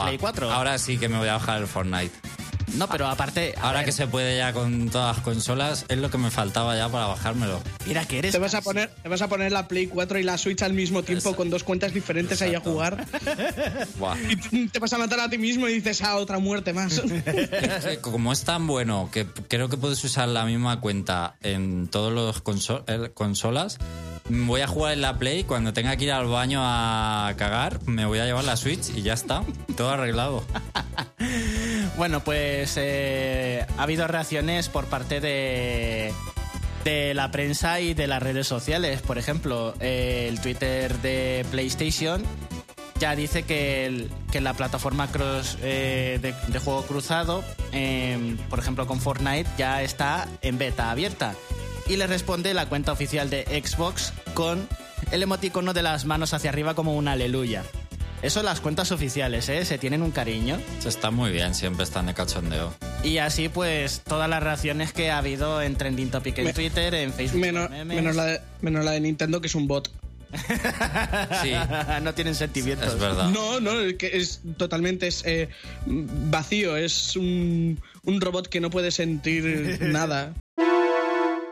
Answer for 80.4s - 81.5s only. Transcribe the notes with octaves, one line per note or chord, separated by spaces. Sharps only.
E4 F4 B4 A5 C#6